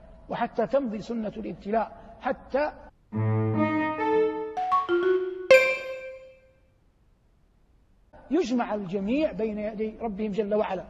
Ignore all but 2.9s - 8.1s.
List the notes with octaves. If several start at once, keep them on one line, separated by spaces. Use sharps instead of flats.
A2
D#4
A4
F#5
C#6
F4
F#4
C5 D7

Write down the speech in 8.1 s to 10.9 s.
يجمع الجميع بين يدي ربهم جل وعلا.